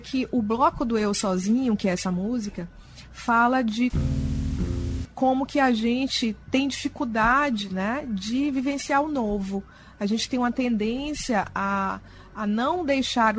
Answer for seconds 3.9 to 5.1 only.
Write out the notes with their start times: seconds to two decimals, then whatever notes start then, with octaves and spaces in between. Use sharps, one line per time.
3.93 F1 D2 C3
4.57 D1 A#1 F2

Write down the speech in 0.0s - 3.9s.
que o bloco do Eu Sozinho, que é essa música, fala de